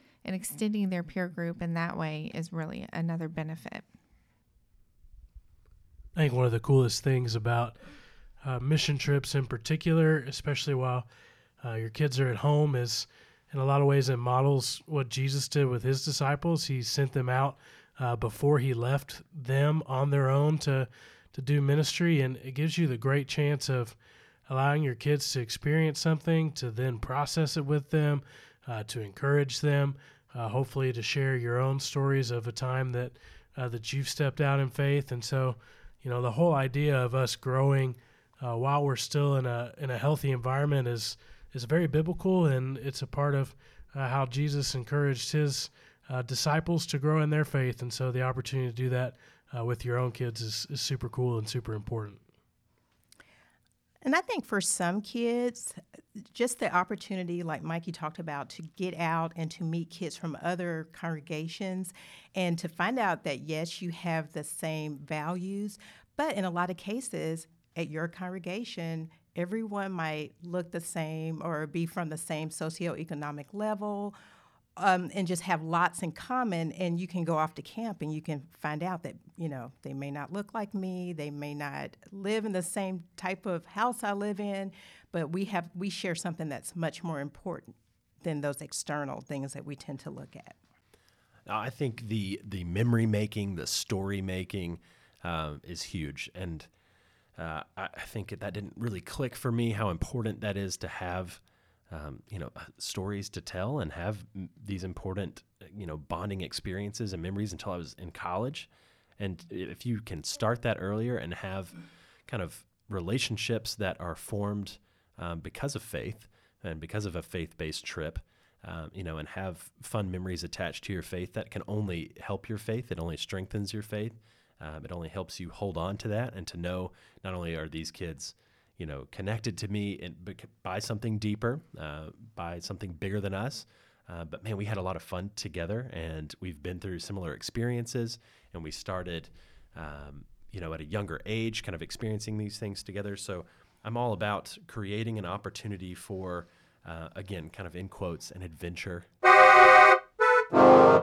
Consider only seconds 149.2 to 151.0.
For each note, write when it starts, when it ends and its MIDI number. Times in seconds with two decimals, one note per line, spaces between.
149.24 149.92 66
149.24 149.92 67
149.24 149.92 72
149.24 149.92 75
149.24 149.92 78
150.20 150.40 69
150.20 150.40 71
150.52 150.96 41
150.52 150.96 44
150.52 150.96 48
150.52 150.96 51
150.52 150.96 53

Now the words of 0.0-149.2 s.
and extending their peer group in that way is really another benefit. I think one of the coolest things about uh, mission trips in particular, especially while uh, your kids are at home, is in a lot of ways it models what Jesus did with his disciples. He sent them out uh, before he left them on their own to to do ministry, and it gives you the great chance of allowing your kids to experience something, to then process it with them, uh, to encourage them, uh, hopefully to share your own stories of a time that uh, that you've stepped out in faith. And so, you know, the whole idea of us growing uh, while we're still in a in a healthy environment is is very biblical, and it's a part of uh, how Jesus encouraged his uh, disciples to grow in their faith. And so, the opportunity to do that uh, with your own kids is, is super cool and super important. And I think for some kids, just the opportunity, like Mikey talked about, to get out and to meet kids from other congregations and to find out that, yes, you have the same values, but in a lot of cases, at your congregation, everyone might look the same or be from the same socioeconomic level um, and just have lots in common and you can go off to camp and you can find out that you know they may not look like me they may not live in the same type of house i live in but we have we share something that's much more important than those external things that we tend to look at. I think the the memory making the story making uh, is huge and uh, I, think that didn't really click for me how important that is to have um, you know, uh, stories to tell and have these important, uh, you know, bonding experiences and memories until I was in college. And if you can start that earlier and have kind of relationships that are formed um, because of faith and because of a faith based trip, um, you know, and have fun memories attached to your faith, that can only help your faith. It only strengthens your faith. Um, it only helps you hold on to that and to know not only are these kids you know, connected to me and by something deeper, uh, by something bigger than us. Uh, but man, we had a lot of fun together, and we've been through similar experiences. And we started, um, you know, at a younger age, kind of experiencing these things together. So I'm all about creating an opportunity for, uh, again, kind of in quotes, an adventure.